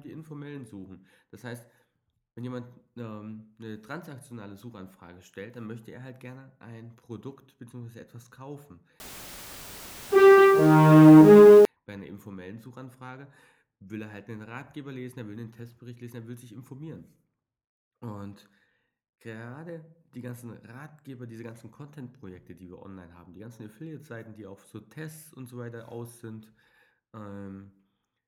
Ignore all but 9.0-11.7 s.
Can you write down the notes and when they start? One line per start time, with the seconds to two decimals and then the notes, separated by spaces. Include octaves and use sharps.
10.14 G4
10.58 D#3
11.25 G#3